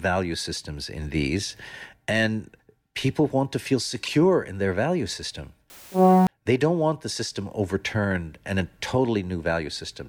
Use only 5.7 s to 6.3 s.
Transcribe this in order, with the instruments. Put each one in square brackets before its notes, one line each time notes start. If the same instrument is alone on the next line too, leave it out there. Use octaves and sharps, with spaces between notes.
[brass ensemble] F#3